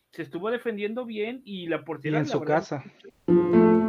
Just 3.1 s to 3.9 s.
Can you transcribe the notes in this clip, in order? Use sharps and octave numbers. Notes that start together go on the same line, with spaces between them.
F3
A3